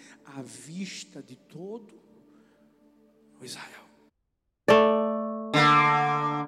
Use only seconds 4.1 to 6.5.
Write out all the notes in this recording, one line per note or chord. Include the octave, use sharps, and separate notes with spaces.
A3 D5
D3 A#3